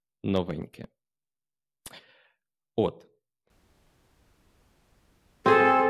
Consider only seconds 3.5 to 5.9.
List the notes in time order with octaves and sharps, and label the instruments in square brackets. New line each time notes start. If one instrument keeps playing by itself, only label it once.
[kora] C4 G#4 [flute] A4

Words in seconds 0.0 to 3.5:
новеньке. От.